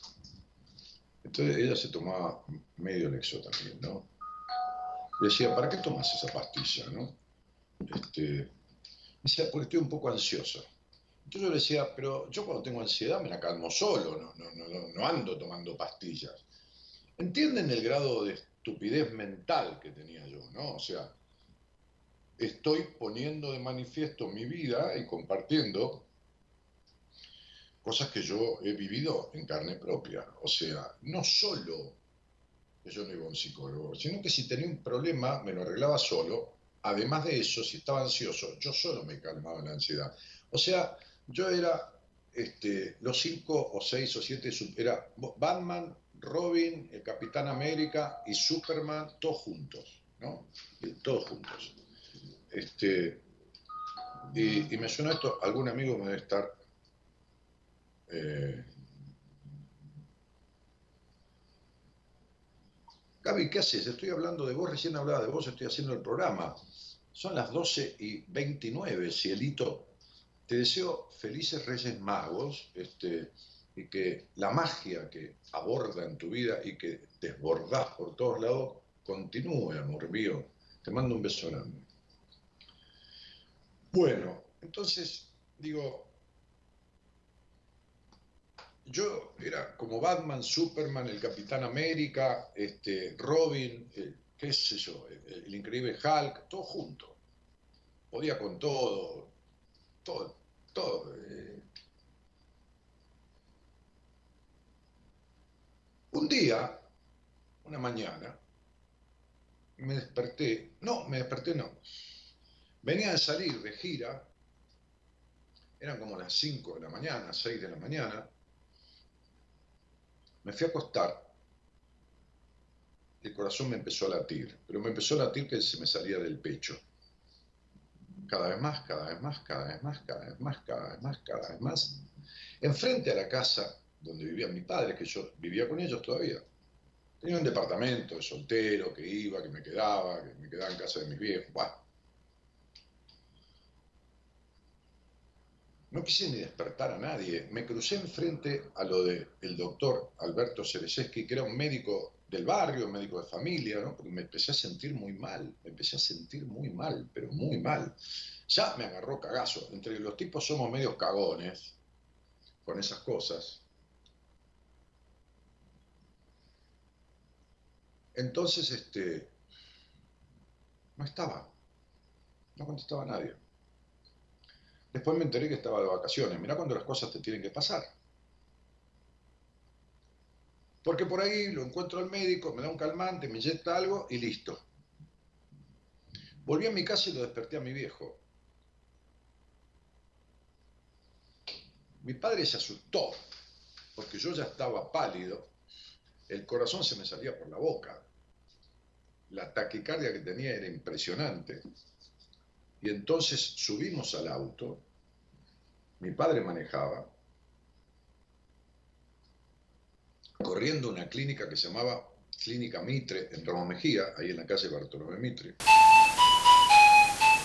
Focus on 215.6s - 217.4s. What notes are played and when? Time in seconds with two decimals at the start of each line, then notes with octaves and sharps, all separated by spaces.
215.67 A5
216.18 B5
216.44 B5
216.69 G#5
217.21 A5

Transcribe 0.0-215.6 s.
Entonces ella se tomaba medio lexotanil, ¿no? Le decía, ¿para qué tomas esa pastilla, no? Este, decía, porque estoy un poco ansiosa. Entonces yo le decía, pero yo cuando tengo ansiedad me la calmo solo, no, ando tomando pastillas. ¿Entienden el grado de estupidez mental que tenía yo, no? O sea, estoy poniendo de manifiesto mi vida y compartiendo cosas que yo he vivido en carne propia. O sea, no solo que yo no iba a un psicólogo, sino que si tenía un problema me lo arreglaba solo. Además de eso, si estaba ansioso, yo solo me calmaba la ansiedad. O sea, yo era este, los cinco o seis o siete, era Batman, Robin, el Capitán América y Superman, todos juntos, ¿no? Todos juntos. Este, y, me suena esto, algún amigo me debe estar eh, Gaby, ¿qué haces? Estoy hablando de vos, recién hablaba de vos, estoy haciendo el programa. Son las 12 y 29, cielito. Te deseo felices Reyes Magos este, y que la magia que aborda en tu vida y que desbordás por todos lados continúe, amor mío. Te mando un beso grande. Bueno, entonces digo, yo era como Batman, Superman, el Capitán América, este, Robin, qué sé yo, el, increíble Hulk, todo junto. Podía con todo, todo, todo. Eh. Un día, una mañana, me desperté, no, me desperté no, venía de salir de gira, eran como las 5 de la mañana, 6 de la mañana, me fui a acostar, el corazón me empezó a latir, pero me empezó a latir que se me salía del pecho. Cada vez más, cada vez más, cada vez más, cada vez más, cada vez más, cada vez más. Enfrente a la casa donde vivía mi padre, que yo vivía con ellos todavía. Tenía un departamento de soltero que iba, que me quedaba, que me quedaba en casa de mis viejos. No quise ni despertar a nadie. Me crucé enfrente a lo del el doctor Alberto Cereseski, que era un médico del barrio, un médico de familia, ¿no? Porque me empecé a sentir muy mal, me empecé a sentir muy mal, pero muy mal. Ya me agarró cagazo. Entre los tipos somos medios cagones con esas cosas. Entonces, este, no estaba, no contestaba a nadie. Después me enteré que estaba de vacaciones. Mirá cuando las cosas te tienen que pasar. Porque por ahí lo encuentro al médico, me da un calmante, me inyecta algo y listo. Volví a mi casa y lo desperté a mi viejo. Mi padre se asustó porque yo ya estaba pálido, el corazón se me salía por la boca, la taquicardia que tenía era impresionante. Y entonces subimos al auto, mi padre manejaba, corriendo una clínica que se llamaba Clínica Mitre en Roma Mejía, ahí en la calle Bartolomé Mitre.